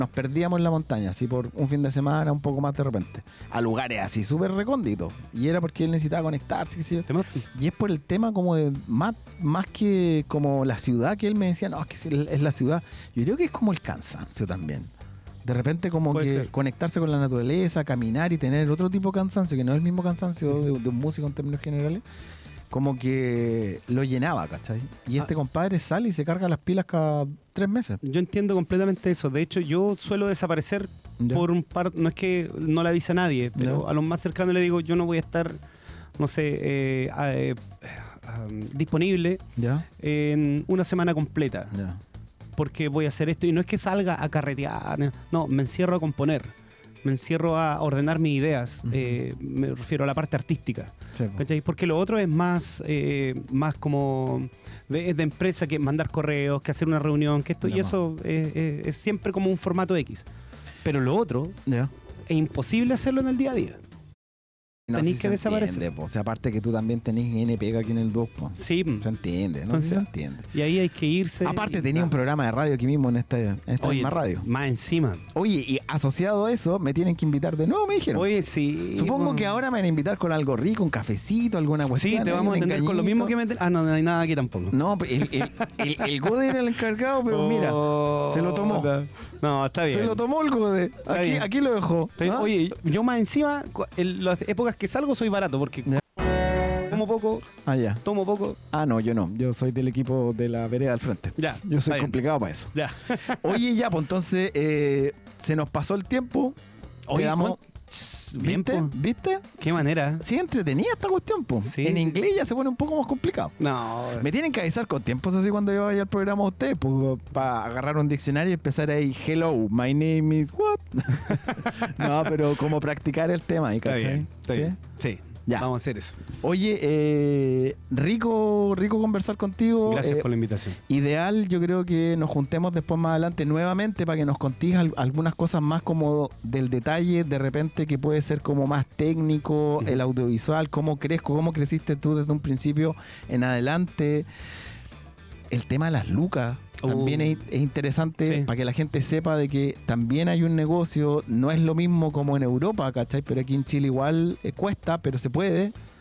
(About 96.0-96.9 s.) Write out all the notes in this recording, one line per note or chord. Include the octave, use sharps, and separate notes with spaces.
G1 C#2 B2 D3 E3 F#3 A3 F#4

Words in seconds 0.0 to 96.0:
Nos perdíamos en la montaña, así por un fin de semana, un poco más de repente, a lugares así súper recónditos. Y era porque él necesitaba conectarse, qué sé yo. ¿Te mo- Y es por el tema como de más, más que como la ciudad que él me decía, no, es que sí, es la ciudad. Yo creo que es como el cansancio también. De repente como Puede que ser. conectarse con la naturaleza, caminar y tener otro tipo de cansancio, que no es el mismo cansancio de, de un músico en términos generales, como que lo llenaba, ¿cachai? Y este Ah. compadre sale y se carga las pilas cada tres meses. Yo entiendo completamente eso. De hecho, yo suelo desaparecer Ya. por un par. No es que no le avise a nadie, pero Ya. a los más cercanos le digo, yo no voy a estar, no sé, eh, eh, ah, disponible ¿Ya? en una semana completa. Ya. Porque voy a hacer esto y no es que salga a carretear, no, me encierro a componer, me encierro a ordenar mis ideas, eh, me refiero a la parte artística. Sí. Porque lo otro es más, eh, más como de, de empresa que mandar correos, que hacer una reunión, que esto, y eso eh, es siempre como un formato X. Pero lo otro es imposible hacerlo en el día a día. No, Tenís sí que desaparecer. entiende. O sea, aparte que tú también tenés N pega aquí en el dúo, po. Sí, Se entiende, ¿no? Entonces, Sí se entiende. y ahí hay que irse. Aparte tenía un programa de radio aquí mismo en esta, en esta Oye, misma radio. Más encima. Oye, y asociado a eso, me tienen que invitar de nuevo, me dijeron. Oye, sí. Supongo bueno. que ahora me van a invitar con algo rico, un cafecito, alguna cuestión. Sí, te vamos a atender con lo mismo que me... Ah, no, no hay nada aquí tampoco. No, el, el, el, el Gode era el encargado, pero mira, Oh, se lo tomó. No, está bien. Se lo tomó el Gode. Aquí, lo dejó. ¿Ah? Oye, yo más encima, en las épocas que salgo soy barato, porque Ya.